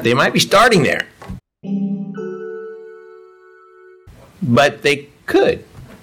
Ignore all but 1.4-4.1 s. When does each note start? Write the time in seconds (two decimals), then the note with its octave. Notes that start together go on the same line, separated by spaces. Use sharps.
1.63 E3 G3 G#3 C4 G4
2.15 F#4 A4 E6 F#6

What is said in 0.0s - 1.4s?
They might be starting there,